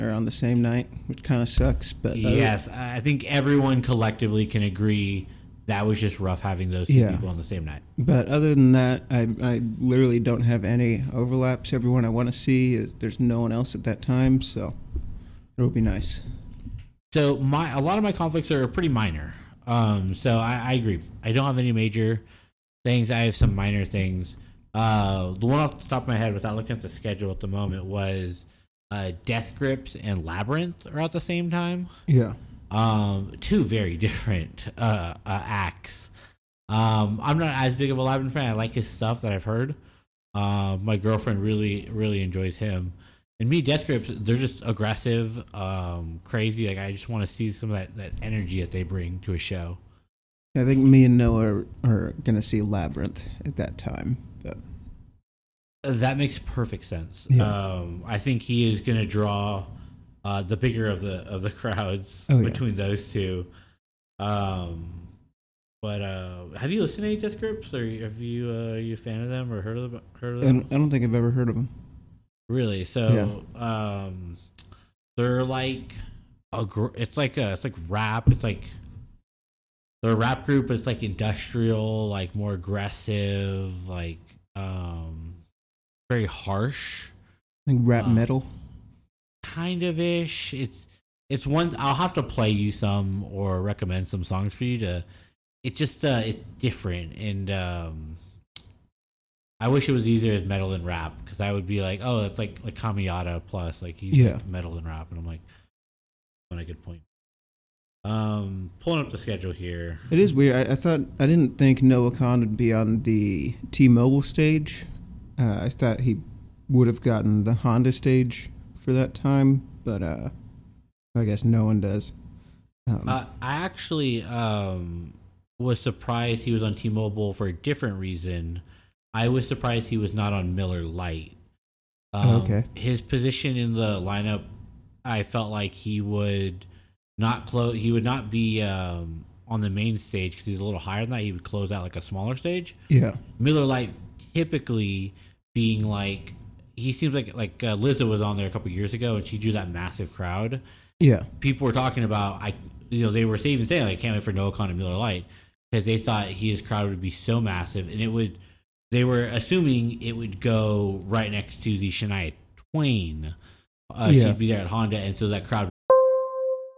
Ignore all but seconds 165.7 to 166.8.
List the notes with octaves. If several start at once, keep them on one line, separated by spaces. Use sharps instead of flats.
C5